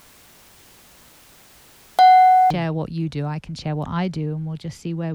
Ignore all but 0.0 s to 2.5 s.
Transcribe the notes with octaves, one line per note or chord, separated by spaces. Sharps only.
F#5